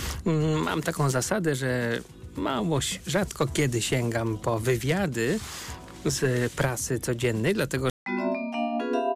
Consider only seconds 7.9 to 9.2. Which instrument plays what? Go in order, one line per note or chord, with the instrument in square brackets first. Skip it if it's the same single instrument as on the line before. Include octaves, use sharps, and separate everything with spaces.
[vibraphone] G3 B3 F4 F#4
C4 D5 E5 A#5
A#3 D#5
A#3 D4 D#5 F5 G5
B3 C#4 F4 G#4 B4
G4 E5 F5 B5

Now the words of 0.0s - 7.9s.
Mm, mam taką zasadę, że mało, rzadko kiedy sięgam po wywiady z prasy codziennej, dlatego